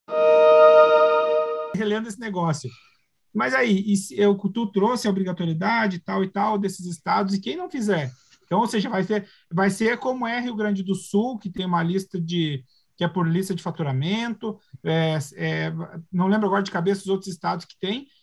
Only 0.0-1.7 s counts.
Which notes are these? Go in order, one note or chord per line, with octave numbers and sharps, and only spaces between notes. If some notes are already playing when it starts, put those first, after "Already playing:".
A#4 D#5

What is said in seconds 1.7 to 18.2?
relendo esse negócio. Mas aí, eu, tu trouxe a obrigatoriedade tal e tal desses estados, e quem não fizer? Então, ou seja, vai ser, vai ser como é Rio Grande do Sul, que tem uma lista de, que é por lista de faturamento, é, é, não lembro agora de cabeça os outros estados que tem.